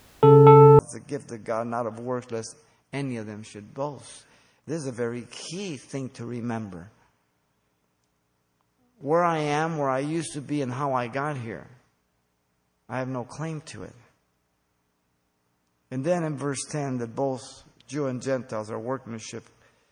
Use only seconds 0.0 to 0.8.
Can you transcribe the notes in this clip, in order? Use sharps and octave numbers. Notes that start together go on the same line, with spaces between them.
C#3 A4
A4